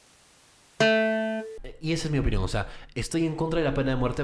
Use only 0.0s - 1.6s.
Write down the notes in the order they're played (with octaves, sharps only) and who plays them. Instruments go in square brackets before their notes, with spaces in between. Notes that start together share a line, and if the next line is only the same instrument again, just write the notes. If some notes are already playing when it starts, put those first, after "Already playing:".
[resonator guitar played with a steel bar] A3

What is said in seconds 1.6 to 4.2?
y esa es mi opinión. O sea, estoy en contra de la pena de muerte.